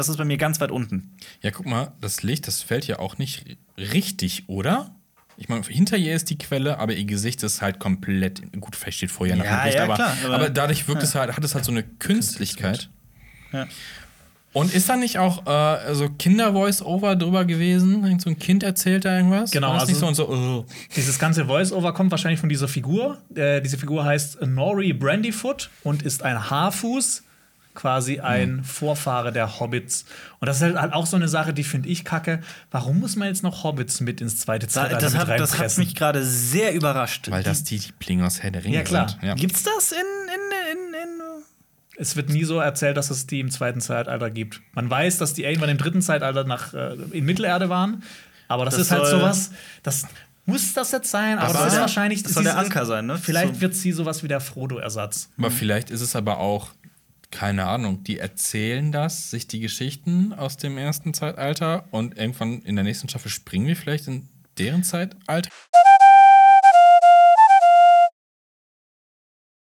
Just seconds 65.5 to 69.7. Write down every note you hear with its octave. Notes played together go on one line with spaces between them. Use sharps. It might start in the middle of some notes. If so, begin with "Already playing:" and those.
F5
G5
G5
G5
F5
F5
A5
G5
F5